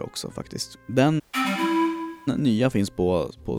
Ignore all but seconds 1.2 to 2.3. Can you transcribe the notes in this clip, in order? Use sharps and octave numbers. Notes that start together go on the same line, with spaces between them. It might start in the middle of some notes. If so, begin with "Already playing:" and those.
C4
G3
E4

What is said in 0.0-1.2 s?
också faktiskt. Den